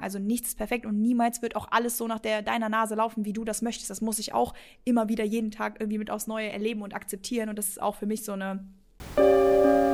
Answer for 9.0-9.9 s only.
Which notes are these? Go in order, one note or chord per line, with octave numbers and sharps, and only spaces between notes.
C#4 G4 C#5 D5 F5
C#4 G4 C#5 F5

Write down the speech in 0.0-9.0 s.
Also nichts ist perfekt und niemals wird auch alles so nach der, deiner Nase laufen, wie du das möchtest. Das muss ich auch immer wieder jeden Tag irgendwie mit aufs Neue erleben und akzeptieren. Und das ist auch für mich so eine,